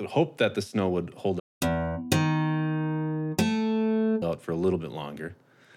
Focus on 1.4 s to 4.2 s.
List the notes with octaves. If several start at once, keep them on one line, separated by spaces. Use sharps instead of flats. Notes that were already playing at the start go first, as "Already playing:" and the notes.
E2
D#3
A3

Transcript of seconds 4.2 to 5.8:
out for a little bit longer,